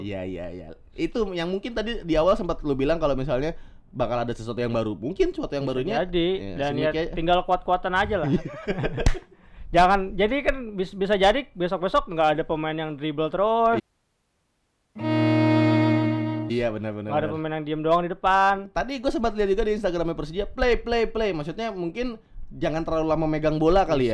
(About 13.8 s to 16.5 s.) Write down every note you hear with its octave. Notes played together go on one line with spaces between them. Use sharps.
A#2 D#4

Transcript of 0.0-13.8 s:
Iya iya iya. Itu yang mungkin tadi di awal sempat lu bilang kalau misalnya bakal ada sesuatu yang baru. Mungkin sesuatu yang barunya. Jadi ya, dan ya tinggal kuat-kuatan aja lah. Jangan jadi kan bis- bisa jadi besok-besok nggak ada pemain yang dribble terus.